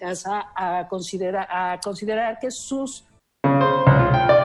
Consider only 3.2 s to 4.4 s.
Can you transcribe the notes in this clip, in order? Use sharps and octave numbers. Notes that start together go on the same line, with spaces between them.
C#3
C5
C#2
F4
G5
D5